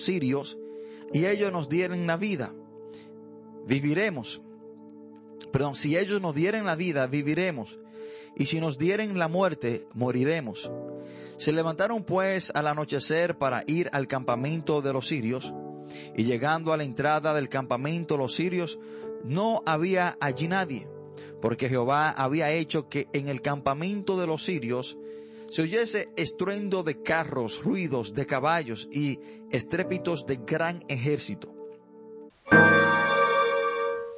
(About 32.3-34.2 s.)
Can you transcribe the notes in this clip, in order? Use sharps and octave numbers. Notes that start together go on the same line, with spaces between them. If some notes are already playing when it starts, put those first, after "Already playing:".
G#2 E3 A#3 A#4 C#5 D6 G6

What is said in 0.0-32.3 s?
sirios, y ellos nos dieren la vida. Viviremos. Perdón, si ellos nos dieren la vida, viviremos. Y si nos dieren la muerte, moriremos. Se levantaron pues al anochecer para ir al campamento de los sirios, y llegando a la entrada del campamento los sirios, no había allí nadie, porque Jehová había hecho que en el campamento de los sirios se oyese estruendo de carros, ruidos de caballos y estrépitos de gran ejército.